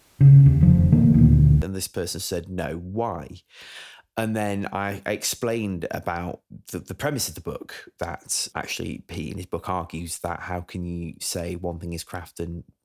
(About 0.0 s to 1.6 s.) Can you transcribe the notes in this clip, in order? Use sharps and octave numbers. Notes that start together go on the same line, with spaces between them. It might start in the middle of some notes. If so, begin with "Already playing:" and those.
C#3
D#2
F1 F3
B2 D#3 A3 A#3
D2 A#2